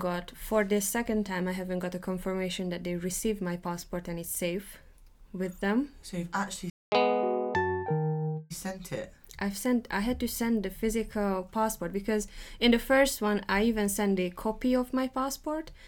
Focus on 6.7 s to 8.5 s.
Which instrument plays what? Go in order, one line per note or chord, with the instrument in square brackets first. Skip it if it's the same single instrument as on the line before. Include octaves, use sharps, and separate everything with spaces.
[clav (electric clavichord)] G#3 B3
[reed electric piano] F#4
[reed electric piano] F#2 F#4 [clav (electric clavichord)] A5
[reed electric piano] D#3 A#4 G5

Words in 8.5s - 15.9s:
sent it. I've sent. I had to send the physical passport because in the first one I even sent a copy of my passport,